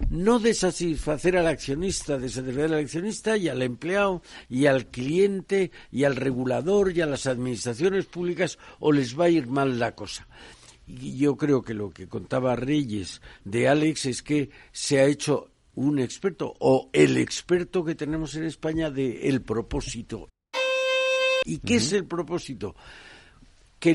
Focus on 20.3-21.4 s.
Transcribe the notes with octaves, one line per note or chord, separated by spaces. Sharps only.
C5